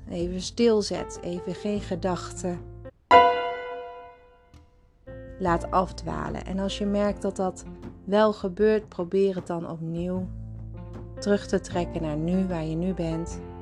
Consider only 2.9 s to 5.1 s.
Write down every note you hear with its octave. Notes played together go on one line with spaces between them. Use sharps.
B4 F5 B5